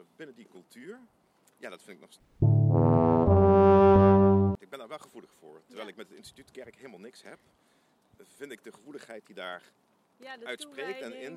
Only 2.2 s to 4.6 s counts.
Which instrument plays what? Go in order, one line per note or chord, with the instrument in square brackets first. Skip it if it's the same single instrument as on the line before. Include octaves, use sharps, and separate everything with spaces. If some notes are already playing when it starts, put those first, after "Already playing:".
[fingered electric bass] A2 D3
[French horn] E2
[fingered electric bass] F#2 [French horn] G3
[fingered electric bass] G2